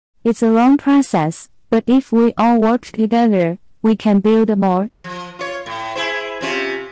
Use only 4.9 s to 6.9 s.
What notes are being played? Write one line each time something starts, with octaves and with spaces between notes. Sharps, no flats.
F3
F4 C#5
A2
E4 G#4 C5
C3 C#4 F4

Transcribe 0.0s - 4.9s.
It's a long process, but if we all work together, we can build a more